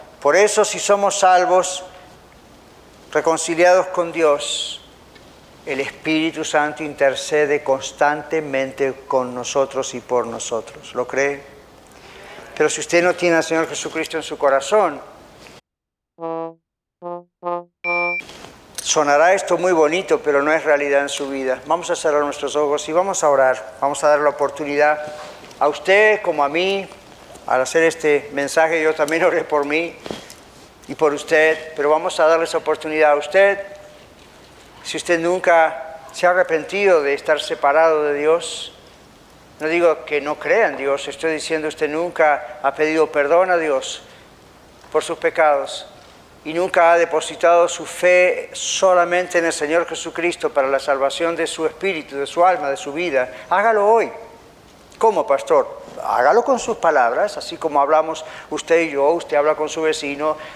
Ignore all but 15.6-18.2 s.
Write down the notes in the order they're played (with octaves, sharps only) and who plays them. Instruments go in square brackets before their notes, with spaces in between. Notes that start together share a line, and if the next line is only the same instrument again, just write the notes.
[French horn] E3
F3
F3
[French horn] F3 [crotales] D7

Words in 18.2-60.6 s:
sonará esto muy bonito, pero no es realidad en su vida. Vamos a cerrar nuestros ojos y vamos a orar. Vamos a dar la oportunidad a usted como a mí, al hacer este mensaje, yo también oré por mí y por usted, pero vamos a darle esa oportunidad a usted. Si usted nunca se ha arrepentido de estar separado de Dios, no digo que no crea en Dios, estoy diciendo usted nunca ha pedido perdón a Dios por sus pecados y nunca ha depositado su fe solamente en el Señor Jesucristo para la salvación de su espíritu, de su alma, de su vida, hágalo hoy. ¿Cómo, pastor? Hágalo con sus palabras, así como hablamos usted y yo, usted habla con su vecino,